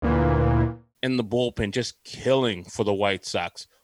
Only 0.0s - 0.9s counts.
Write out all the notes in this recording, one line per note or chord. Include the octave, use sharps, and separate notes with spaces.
D2 A#2 E3